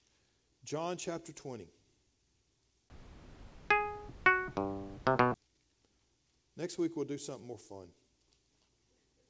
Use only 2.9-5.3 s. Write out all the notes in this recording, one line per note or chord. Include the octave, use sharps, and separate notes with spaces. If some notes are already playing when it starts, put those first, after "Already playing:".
G#4
F#4
G2
C3
B2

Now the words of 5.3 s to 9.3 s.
Next week, we'll do something more fun.